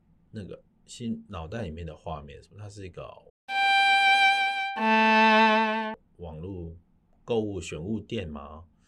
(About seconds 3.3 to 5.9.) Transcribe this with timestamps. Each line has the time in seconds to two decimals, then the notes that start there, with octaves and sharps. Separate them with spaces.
3.53 G5
4.79 A3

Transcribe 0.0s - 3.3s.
那个新脑袋里面的画面，什么？它是一个